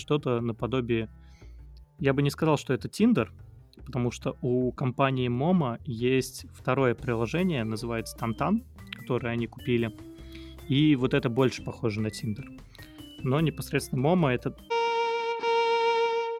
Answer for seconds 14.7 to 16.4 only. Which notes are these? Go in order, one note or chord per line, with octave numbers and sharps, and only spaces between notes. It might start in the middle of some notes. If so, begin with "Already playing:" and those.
Already playing: A#4
A#4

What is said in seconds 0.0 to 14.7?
что-то наподобие... Я бы не сказал, что это Tinder, потому что у компании Momo есть второе приложение, называется Tantan, которое они купили. И вот это больше похоже на Tinder. Но непосредственно Momo это